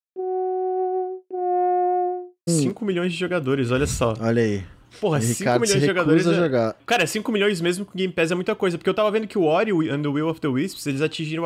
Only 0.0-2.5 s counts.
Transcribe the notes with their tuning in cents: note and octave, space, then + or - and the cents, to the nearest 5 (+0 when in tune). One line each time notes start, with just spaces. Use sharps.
F#4 +5
F#4 -45